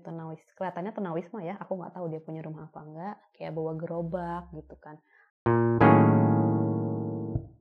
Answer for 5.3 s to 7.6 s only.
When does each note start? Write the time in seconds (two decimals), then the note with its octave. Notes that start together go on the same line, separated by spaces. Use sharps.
5.46 A#2
5.81 A2 D#3 F#3 A#3 C#4 G#4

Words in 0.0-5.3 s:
tunawis kelihatannya tunawis mah ya aku nggak tahu dia punya rumah apa enggak kayak bawa gerobak gitu kan